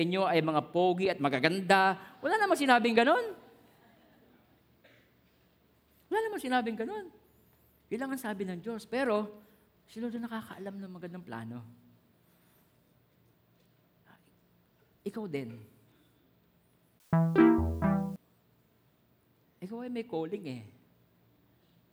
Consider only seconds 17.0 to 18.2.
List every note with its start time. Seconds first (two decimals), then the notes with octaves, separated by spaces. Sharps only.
17.13 E3
17.36 A#3 E4 G4
17.58 E2
17.82 E3 G3